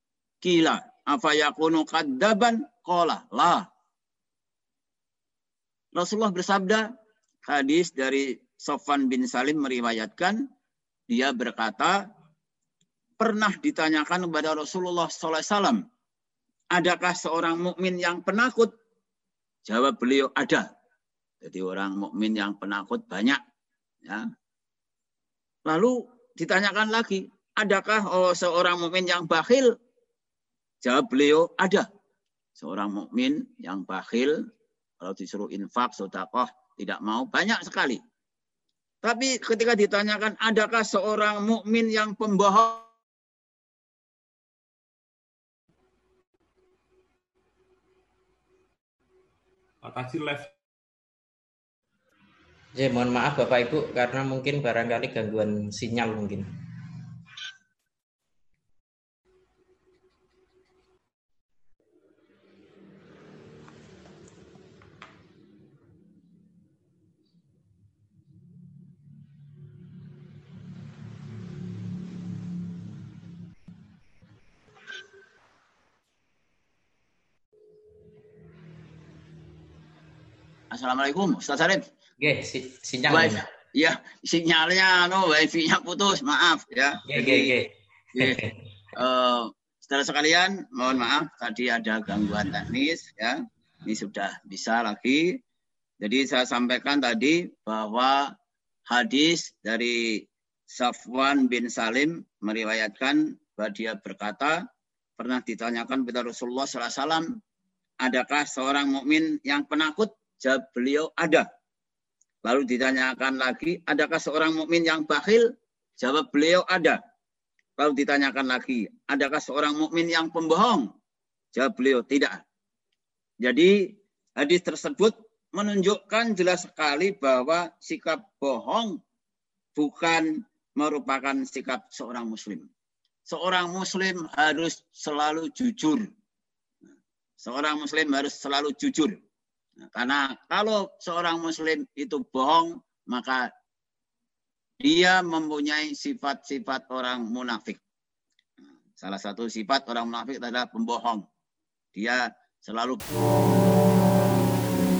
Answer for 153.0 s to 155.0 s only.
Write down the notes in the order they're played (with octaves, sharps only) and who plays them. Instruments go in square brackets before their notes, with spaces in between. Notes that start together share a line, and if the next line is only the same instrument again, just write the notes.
[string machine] F2 F#3 [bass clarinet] A#2 [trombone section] D3 G3 [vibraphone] D4 A#5 B5